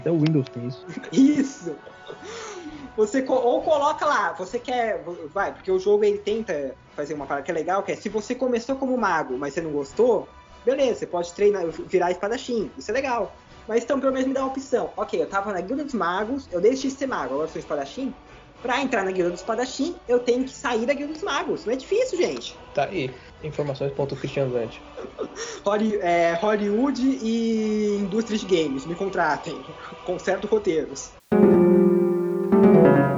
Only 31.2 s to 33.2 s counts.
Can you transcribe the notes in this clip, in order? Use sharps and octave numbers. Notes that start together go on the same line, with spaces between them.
F#3 G#3
F3 G3
F3 G3
G3 A3
F#3 G#3
E3 F#3
C#3
C#3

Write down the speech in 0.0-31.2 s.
Até o Windows tem isso. isso! Você ou coloca lá, você quer. Vai, porque o jogo ele tenta fazer uma parada que é legal, que é se você começou como mago, mas você não gostou, beleza, você pode treinar, virar espadachim. Isso é legal. Mas então pelo menos me dá uma opção. Ok, eu tava na Guilda dos Magos, eu deixei de ser mago, agora sou espadachim. Pra entrar na Guilda dos Espadachim, eu tenho que sair da Guilda dos Magos. Não é difícil, gente. Tá aí. Informações ponto Christian Zante. é, Hollywood e indústria de games, me contratem. Conserto roteiros.